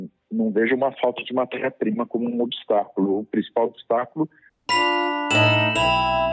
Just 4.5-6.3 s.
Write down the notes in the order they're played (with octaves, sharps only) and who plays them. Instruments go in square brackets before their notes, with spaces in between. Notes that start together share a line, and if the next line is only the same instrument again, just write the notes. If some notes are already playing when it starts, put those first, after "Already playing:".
[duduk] D4 [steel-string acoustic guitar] F4 [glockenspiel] B5 B6 F7
[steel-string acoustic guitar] A2 D#4 [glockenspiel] E7 F#7
[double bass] B1 [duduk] C4 [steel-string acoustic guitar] E4 [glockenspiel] F7